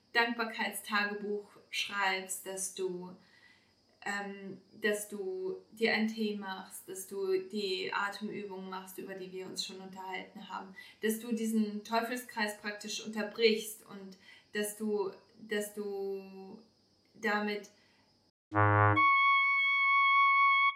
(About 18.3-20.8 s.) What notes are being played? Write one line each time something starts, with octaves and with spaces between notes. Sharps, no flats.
G#2
C#6